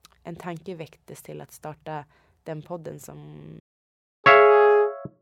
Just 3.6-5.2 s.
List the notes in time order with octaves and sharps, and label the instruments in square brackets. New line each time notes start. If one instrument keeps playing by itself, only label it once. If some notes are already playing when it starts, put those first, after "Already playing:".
[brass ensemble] G#4 [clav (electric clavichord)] C#5 E5 F5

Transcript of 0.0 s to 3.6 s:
en tanke väcktes till att starta den podden som